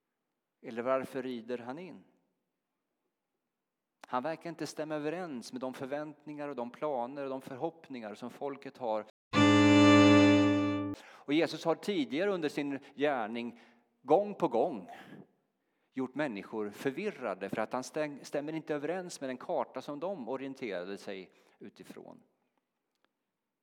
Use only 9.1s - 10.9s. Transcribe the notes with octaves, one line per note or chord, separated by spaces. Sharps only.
G#2 D4 D5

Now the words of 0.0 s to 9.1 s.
Eller varför rider han in? Han verkar inte stämma överens med de förväntningar och de planer och de förhoppningar som folket har.